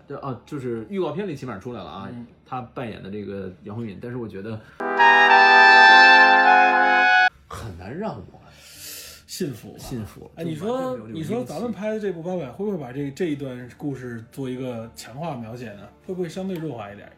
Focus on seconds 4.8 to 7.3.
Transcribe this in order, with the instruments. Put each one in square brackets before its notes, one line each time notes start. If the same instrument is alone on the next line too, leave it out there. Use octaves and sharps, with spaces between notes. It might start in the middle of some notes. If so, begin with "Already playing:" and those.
Already playing: [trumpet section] G#3 B3 E4 G4
G#5 A#5
G5 A5
G#3 C4 F4
F#5 G#5
F#5 G#5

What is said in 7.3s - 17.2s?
很难让我。信服，信服。哎，你说，你说咱们拍的这部八佰会不会把这这一段故事做一个强化描写呢？会不会相对弱化一点？